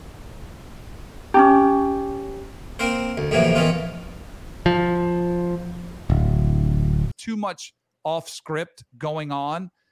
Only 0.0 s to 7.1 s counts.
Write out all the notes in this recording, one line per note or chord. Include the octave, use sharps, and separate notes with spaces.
C#4 D4 G4
A#3 C4 A#4 C5
D2
F2 A2 C3 E3 F#3 A#3
D#3 E3 B3 C#4 F4
F3
D1